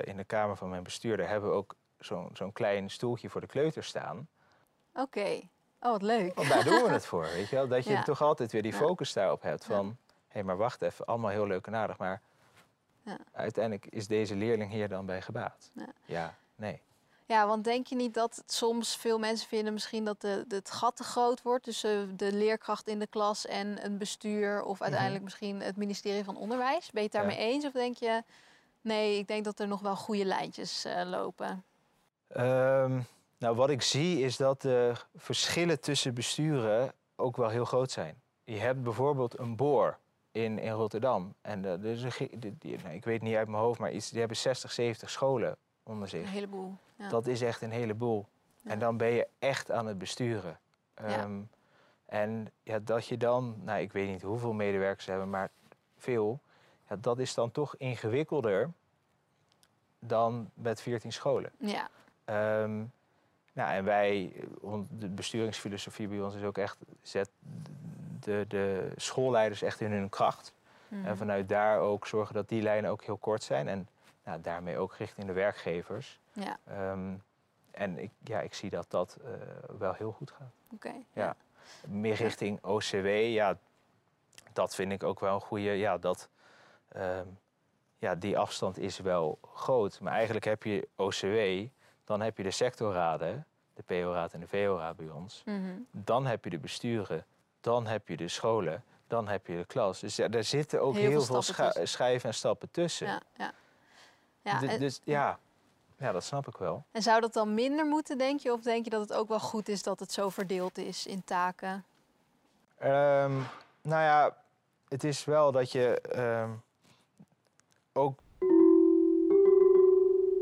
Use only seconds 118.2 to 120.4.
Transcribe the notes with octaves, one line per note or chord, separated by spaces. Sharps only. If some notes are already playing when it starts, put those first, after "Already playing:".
F#4
E4
F#4
G4
F#4
F#4
F#4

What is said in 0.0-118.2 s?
in de kamer van mijn bestuurder hebben we ook zo'n zo'n klein stoeltje voor de kleuters staan. Oké, oh wat leuk. Want daar doen we het voor, weet je wel? Dat je toch altijd weer die focus daarop hebt van... hé, hey, maar wacht even, allemaal heel leuk en aardig, maar... Ja. uiteindelijk is deze leerling hier dan bij gebaat. Ja. ja nee. Ja, want denk je niet dat soms veel mensen vinden misschien dat de, de- het gat te groot wordt tussen de leerkracht in de klas en een bestuur of uiteindelijk misschien het ministerie van Onderwijs? Ben je het daarmee Mhm. Ja. eens of denk je, nee, ik denk dat er nog wel goede lijntjes eh, lopen? Ehm, nou, wat ik zie is dat de verschillen tussen besturen ook wel heel groot zijn. Je hebt bijvoorbeeld een boor in, in Rotterdam. En de, de- die- die- nou, ik weet niet uit mijn hoofd, maar iets, die hebben 60, 70 scholen onder zich. Een heleboel. Ja. Dat is echt een heleboel. Ja. En dan ben je echt aan het besturen. Ehm, En ja, dat je dan, nou ik weet niet hoeveel medewerkers hebben, maar veel. Ja, dat is dan toch ingewikkelder dan met 14 scholen. Ja, Ehm, nou, en wij, on- de besturingsfilosofie bij ons is ook echt, zet de, de schoolleiders echt in hun kracht. Mhm. En vanuit daar ook zorgen dat die lijnen ook heel kort zijn. En nou, daarmee ook richting de werkgevers. ja, Ehm, en ik, ja, ik zie dat dat eh, wel heel goed gaat. oké. Ja. Meer richting OCW, ja, dat vind ik ook wel een goede. Ja, dat, ehm, ja, die afstand is wel groot. Maar eigenlijk heb je OCW, dan heb je de sectorraden, de PO-raad en de VO-raad bij ons. Mhm. Dan heb je de besturen, dan heb je de scholen, dan heb je de klas. Dus ja, daar zitten ook Heel heel, veel schijven en stappen tussen. Ja, ja. ja Du- en- dus ja, Ja, dat snap ik wel. En zou dat dan minder moeten, denk je? Of denk je dat het ook wel goed is dat het zo verdeeld is in taken? Ehm, nou ja, het is wel dat je ehm, ook